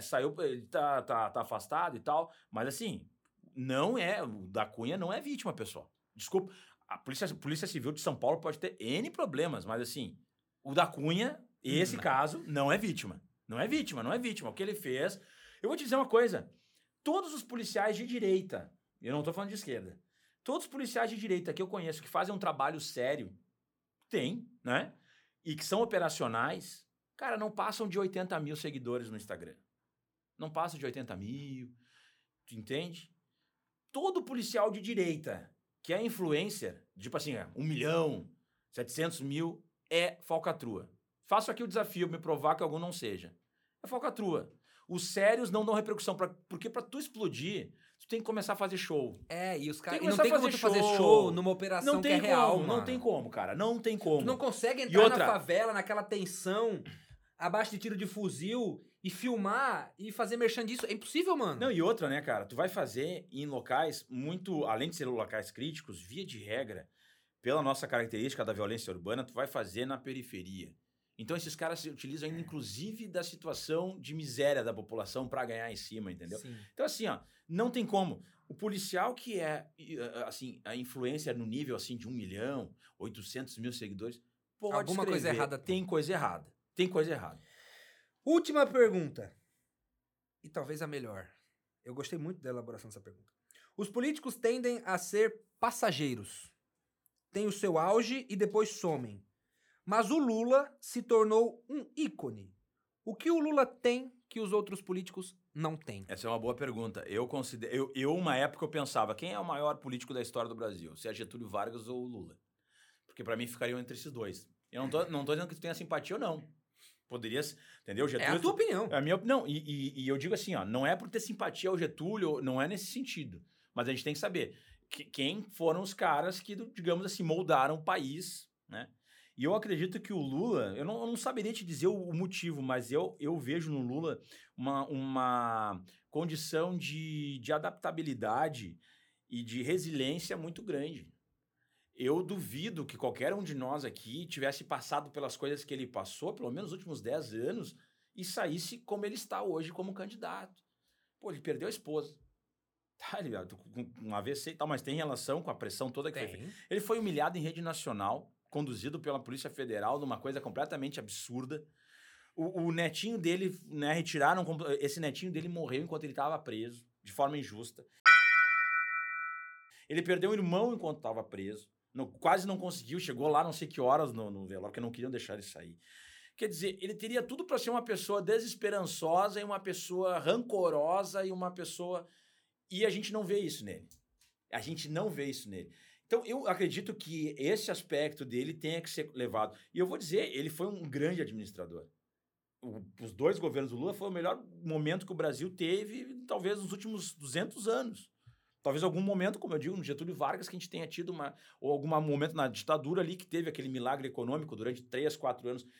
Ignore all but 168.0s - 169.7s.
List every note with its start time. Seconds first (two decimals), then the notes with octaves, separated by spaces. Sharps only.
168.06 E6 F#6 A#6 B6 D7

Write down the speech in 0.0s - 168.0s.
é, saiu, ele tá, tá, tá afastado e tal, mas assim, não é, o da Cunha não é vítima, pessoal. Desculpa, a polícia, polícia Civil de São Paulo pode ter N problemas, mas assim, o da Cunha, esse Não. caso, não é vítima. Não é vítima, não é vítima. O que ele fez. Eu vou te dizer uma coisa: todos os policiais de direita, eu não tô falando de esquerda, todos os policiais de direita que eu conheço que fazem um trabalho sério, tem, né? E que são operacionais, cara, não passam de 80 mil seguidores no Instagram. Não passam de 80 mil. Tu entende? Todo policial de direita que é influencer, tipo assim, é, um milhão, 700 mil, é falcatrua. Faço aqui o desafio, me provar que algum não seja. É falcatrua. Os sérios não dão repercussão, pra, porque para tu explodir, tu tem que começar a fazer show. É, e os caras. Não tem como tu fazer show numa operação não tem que é real, como, mano. Não tem como, cara. Não tem como. Tu não consegue entrar outra... na favela, naquela tensão, abaixo de tiro de fuzil, e filmar e fazer merchan disso. É impossível, mano. Não, e outra, né, cara? Tu vai fazer em locais muito. Além de ser locais críticos, via de regra, pela nossa característica da violência urbana, tu vai fazer na periferia. Então esses caras se utilizam ainda, inclusive, da situação de miséria da população para ganhar em cima, entendeu? Sim. Então, assim, ó, não tem como. O policial que é, assim, a influência no nível, assim, de um milhão, 800 mil seguidores, pode Alguma coisa errada. Tem coisa errada. Tem coisa errada. Última pergunta. E talvez a melhor. Eu gostei muito da elaboração dessa pergunta. Os políticos tendem a ser passageiros. Têm o seu auge e depois somem mas o Lula se tornou um ícone. O que o Lula tem que os outros políticos não têm? Essa é uma boa pergunta. Eu considero, eu, eu uma época eu pensava, quem é o maior político da história do Brasil? Se é Getúlio Vargas ou o Lula? Porque para mim ficariam entre esses dois. Eu não tô, não tô dizendo que tu tenha simpatia ou não. Poderia, entendeu? Getúlio, é a tua opinião. É a minha opinião. E, e, e, eu digo assim, ó, não é por ter simpatia ao Getúlio, não é nesse sentido. Mas a gente tem que saber que, quem foram os caras que, digamos assim, moldaram o país, né? E eu acredito que o Lula, eu não, eu não saberia te dizer o, o, motivo, mas eu, eu vejo no Lula uma, uma condição de, de adaptabilidade e de resiliência muito grande. Eu duvido que qualquer um de nós aqui tivesse passado pelas coisas que ele passou, pelo menos nos últimos 10 anos, e saísse como ele está hoje como candidato. Pô, ele perdeu a esposa. Tá ligado? Com um AVC e tal, mas tem relação com a pressão toda que tem. foi feita. Ele foi humilhado em rede nacional conduzido pela Polícia Federal numa coisa completamente absurda. O, o netinho dele, né, retiraram. Esse netinho dele morreu enquanto ele estava preso, de forma injusta.